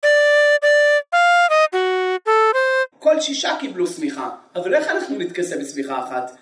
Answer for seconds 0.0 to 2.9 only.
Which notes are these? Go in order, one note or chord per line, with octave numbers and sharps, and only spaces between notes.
D5
D5
F5
D#5
F#4
A4
C5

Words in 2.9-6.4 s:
כל שישה קיבלו שמיכה. אבל איך אנחנו נתכסה בשמיכה אחת?